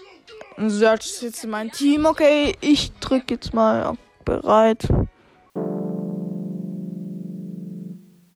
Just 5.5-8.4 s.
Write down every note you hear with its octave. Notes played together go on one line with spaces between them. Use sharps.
D3 F3 G3 A3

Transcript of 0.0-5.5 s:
Search ist jetzt mein Team. Okay, ich drück jetzt mal bereit.